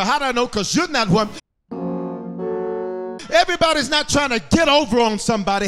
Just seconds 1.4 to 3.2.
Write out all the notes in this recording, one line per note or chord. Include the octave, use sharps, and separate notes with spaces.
F#2 F3 A#3
F#3 A4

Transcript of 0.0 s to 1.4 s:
How do I know? Because you're not one.